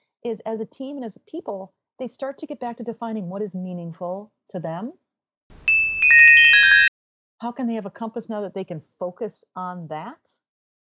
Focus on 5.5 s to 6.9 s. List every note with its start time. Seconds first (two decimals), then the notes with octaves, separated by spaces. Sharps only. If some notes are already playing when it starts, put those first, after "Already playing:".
5.68 E7
6.02 D#7
6.11 A#6
6.19 D#7
6.28 E7
6.37 G7
6.45 E7
6.53 G#6
6.63 G6
6.72 G#6